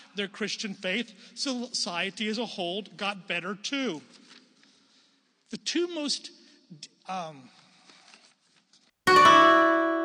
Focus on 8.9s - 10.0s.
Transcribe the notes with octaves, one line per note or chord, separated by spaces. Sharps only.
F#4
D5
E4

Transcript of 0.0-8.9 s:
their Christian faith, society as a whole got better too. The two most um,